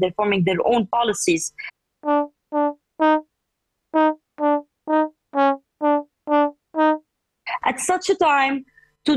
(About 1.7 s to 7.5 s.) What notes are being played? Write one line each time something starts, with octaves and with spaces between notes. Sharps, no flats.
D4
D4
D#4
D#4
D4
D#4
C#4
D4
D4
D#4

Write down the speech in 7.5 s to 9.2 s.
At such a time, to